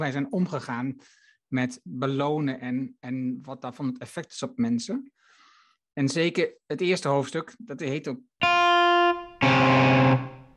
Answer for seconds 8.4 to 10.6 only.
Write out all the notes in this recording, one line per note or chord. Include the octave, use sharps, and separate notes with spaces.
F4
C3 C#4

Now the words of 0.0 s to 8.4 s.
wij zijn omgegaan met belonen en, en wat daarvan het effect is op mensen. En zeker het eerste hoofdstuk, dat heet ook